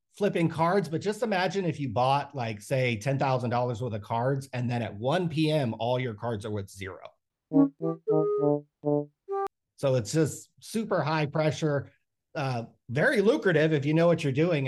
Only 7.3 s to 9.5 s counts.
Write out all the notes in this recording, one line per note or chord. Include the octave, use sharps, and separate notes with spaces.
D#3 C#4
E3 G4
A4
D#3 G#4
D3
D3
G4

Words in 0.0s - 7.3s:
flipping cards, but just imagine if you bought like say $10,000 worth of cards and then at 1 p.m. all your cards are worth zero.